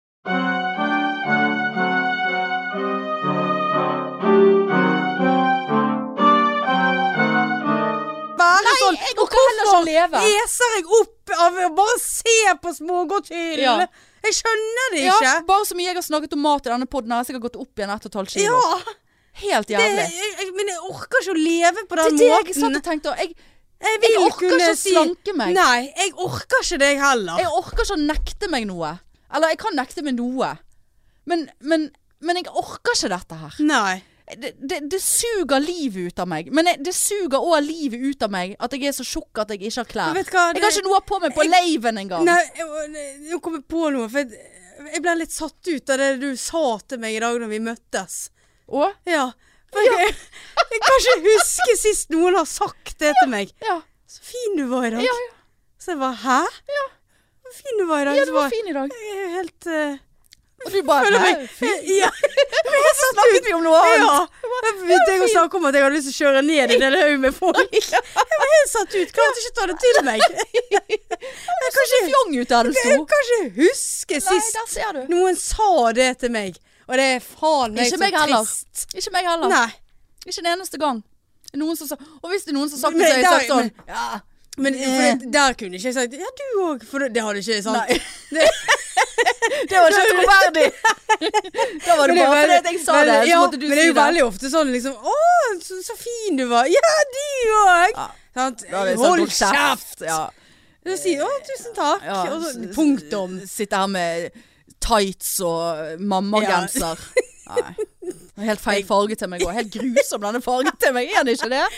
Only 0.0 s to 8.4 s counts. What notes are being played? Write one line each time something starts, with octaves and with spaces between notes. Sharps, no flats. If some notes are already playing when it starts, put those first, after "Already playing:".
F#3 C4 F#5
F#3 A3 D4 G5
D3 F#3 A3 F#5
F#3 A3 C4 F#5
F#3 C4
G3 C4 D#5
D3 F#3 C4
D3 F#3 C4
F#3 A3 D4 G4
D#3 F#3 C4 F#5
F#3 C4 G5
D3 A3 C4
G3 A#3 D4 D5
F#3 C4 G5
D#3 A3 C4 F#5
D#3 A3 D4 D#5